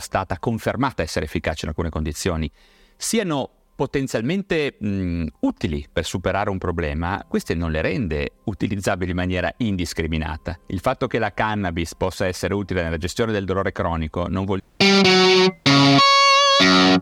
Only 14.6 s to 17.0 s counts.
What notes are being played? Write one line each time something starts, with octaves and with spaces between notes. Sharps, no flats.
G3
F#3
C#3
C#5
F#2